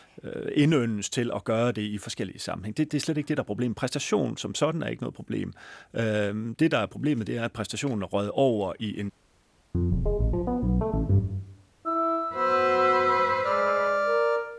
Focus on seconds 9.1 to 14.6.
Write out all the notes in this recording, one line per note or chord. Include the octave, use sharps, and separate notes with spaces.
F2
E1
G#3
A1
F3
B3
B1
A3
A1
G2
E4 E6
B3 F#4 B4 C5
G#3 D5 F6
A#4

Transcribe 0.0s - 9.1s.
øh, indøndes til at gøre det i forskellige sammenhæng. Det, det er slet ikke det, der er problemet. Præstation som sådan er ikke noget problem. Øh, Øhm, det, der er problemet, det er, at præstationen er røget over i en